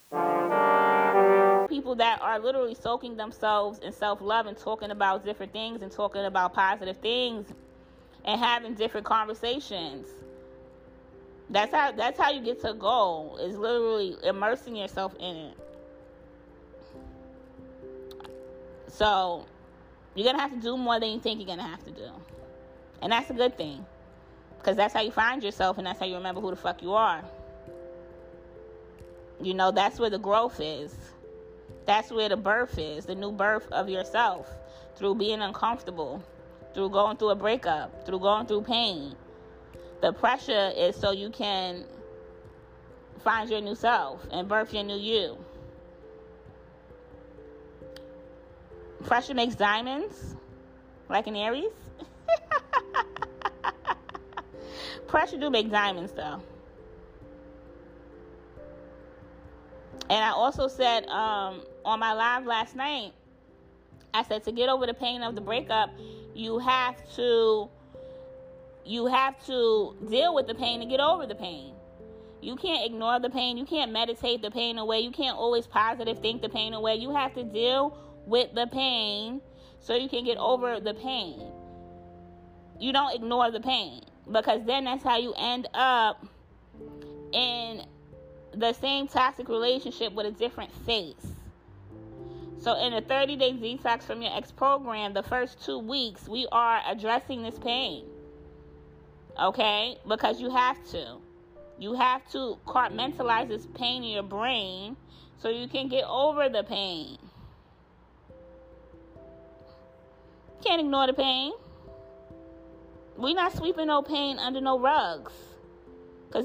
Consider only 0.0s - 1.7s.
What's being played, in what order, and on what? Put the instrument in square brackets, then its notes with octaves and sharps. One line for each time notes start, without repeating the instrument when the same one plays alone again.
[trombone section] C#2 G2 D3 F3
D3 G3 G#3 A#3 C#4 D4
F#3 G3 B3 G4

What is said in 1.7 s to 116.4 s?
people that are literally soaking themselves in self love and talking about different things and talking about positive things and having different conversations. That's how that's how you get to a goal. Is literally immersing yourself in it. So you're going to have to do more than you think you're going to have to do. And that's a good thing. Because that's how you find yourself and that's how you remember who the fuck you are. You know, that's where the growth is. That's where the birth is, the new birth of yourself. Through being uncomfortable, through going through a breakup, through going through pain. The pressure is so you can find your new self and birth your new you. Pressure makes diamonds, like an Aries. Pressure do make diamonds, though. And I also said um, on my live last night, I said to get over the pain of the breakup, you have to you have to deal with the pain to get over the pain. You can't ignore the pain. You can't meditate the pain away. You can't always positive think the pain away. You have to deal with the pain so you can get over the pain. You don't ignore the pain because then that's how you end up in the same toxic relationship with a different face. So, in a 30 day detox from your ex program, the first two weeks, we are addressing this pain. Okay? Because you have to. You have to compartmentalize this pain in your brain so you can get over the pain. Can't ignore the pain. We're not sweeping no pain under no rugs. Because